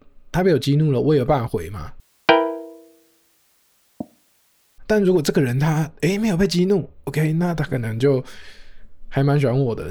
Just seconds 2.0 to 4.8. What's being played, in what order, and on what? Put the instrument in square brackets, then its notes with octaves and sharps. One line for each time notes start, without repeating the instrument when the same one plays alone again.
[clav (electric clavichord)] E4 A#4 B4 G5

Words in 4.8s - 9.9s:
但如果这个人他诶没有被激怒，OK，那他可能就 还蛮喜欢我的。